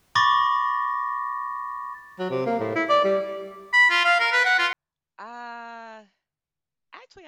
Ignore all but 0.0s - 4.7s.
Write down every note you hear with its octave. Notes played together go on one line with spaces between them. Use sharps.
B5 C#6 D6 A6 A#6
F#3
C3
A#3
A2
E4
D5
G3
B5
F4
F5
A#4
B4
F#5
F4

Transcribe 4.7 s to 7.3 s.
Uh, actually,